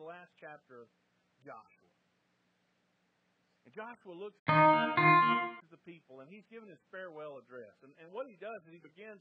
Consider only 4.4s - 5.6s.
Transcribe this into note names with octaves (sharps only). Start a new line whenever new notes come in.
D#3 D#4
A#3
D#3 F4
A#3